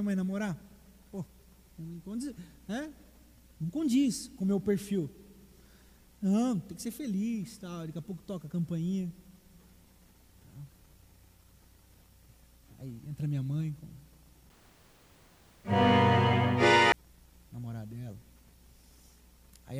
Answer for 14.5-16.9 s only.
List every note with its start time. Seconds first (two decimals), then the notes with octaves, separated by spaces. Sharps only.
15.67 G2 B2 A#3 B3
16.58 F4 G#4 A#4 B4 D5 A#5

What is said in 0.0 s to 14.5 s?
mãe namorar? Pô, não condiz, né? não condiz com o meu perfil. Não, tem que ser feliz, tal. daqui a pouco toca a campainha. Aí entra minha mãe com o